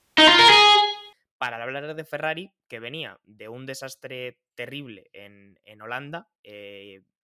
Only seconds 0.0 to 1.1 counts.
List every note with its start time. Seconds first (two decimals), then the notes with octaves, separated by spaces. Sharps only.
0.18 D#4
0.29 F4
0.39 A#4
0.50 G#4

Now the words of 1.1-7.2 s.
para hablar de Ferrari, que venía de un desastre terrible en, Holanda. Eh,